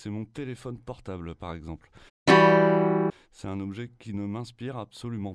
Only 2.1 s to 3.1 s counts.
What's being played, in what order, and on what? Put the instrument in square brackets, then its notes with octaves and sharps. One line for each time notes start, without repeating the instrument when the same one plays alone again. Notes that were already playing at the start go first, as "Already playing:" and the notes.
[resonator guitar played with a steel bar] E3 G3 F#4